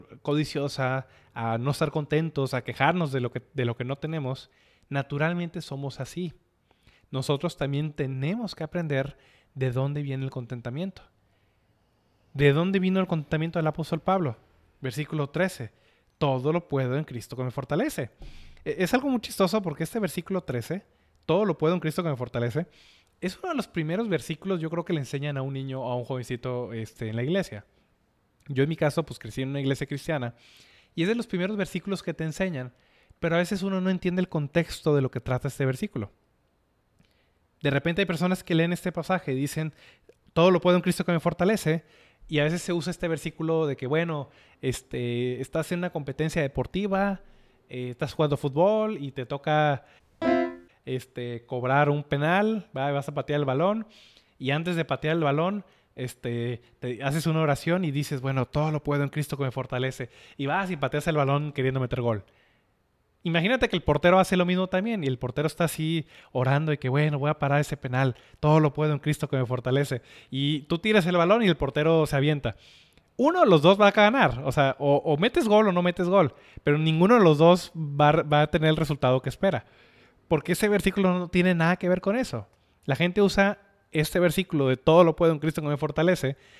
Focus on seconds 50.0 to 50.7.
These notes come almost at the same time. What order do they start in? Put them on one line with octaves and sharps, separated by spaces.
E4 C4 F4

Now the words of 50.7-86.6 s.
este, cobrar un penal, vas a patear el balón y antes de patear el balón, este, te haces una oración y dices, bueno, todo lo puedo en Cristo que me fortalece. Y vas y pateas el balón queriendo meter gol. Imagínate que el portero hace lo mismo también y el portero está así orando y que bueno, voy a parar ese penal, todo lo puedo en Cristo que me fortalece. Y tú tiras el balón y el portero se avienta. Uno de los dos va a ganar, o sea, o, metes gol o no metes gol, pero ninguno de los dos va, va a tener el resultado que espera. Porque ese versículo no tiene nada que ver con eso. La gente usa este versículo de todo lo puedo en Cristo que me fortalece,